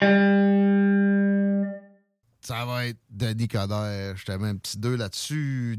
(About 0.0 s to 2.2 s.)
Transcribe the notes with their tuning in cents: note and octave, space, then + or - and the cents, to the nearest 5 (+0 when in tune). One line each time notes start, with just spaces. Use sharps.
G3 +25